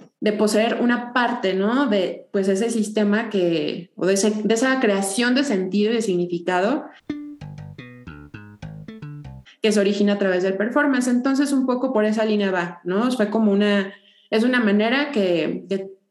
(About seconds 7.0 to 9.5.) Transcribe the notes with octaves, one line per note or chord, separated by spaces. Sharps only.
D4
G1
G1
B2
D2
G#2
G#1
A3
D3
C2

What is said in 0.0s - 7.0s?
de poseer una parte, ¿no? De pues ese sistema que, o de, esa creación de sentido y de significado